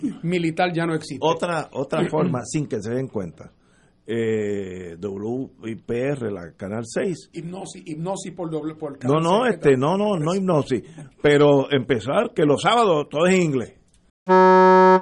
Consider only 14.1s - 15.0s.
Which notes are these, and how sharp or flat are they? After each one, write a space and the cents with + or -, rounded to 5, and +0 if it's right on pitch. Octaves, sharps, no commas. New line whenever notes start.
F#3 +10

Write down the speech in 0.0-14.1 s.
militar ya no existe? Otra, otra forma, sin que se den cuenta. Eh, WIPR, la Canal 6. Hipnosis, hipnosis por doble por No, no, cáncer, este, no, no, no hipnosis. Pero empezar que los sábados todo es en inglés.